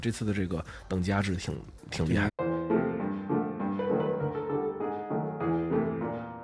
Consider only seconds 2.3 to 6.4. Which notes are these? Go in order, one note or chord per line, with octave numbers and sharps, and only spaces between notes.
E2 C5
C3 F3 A3
G2
D3 F3 A3
G2
B4
D#3 F#3 A3
B4
D2 A#4
A4
D3 G3 A4
A4
G#2 G#4
D#3 F#3 A3
E2 G#4
C3 E3 A3
A#2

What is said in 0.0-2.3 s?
这次的这个等级压制挺挺厉害的。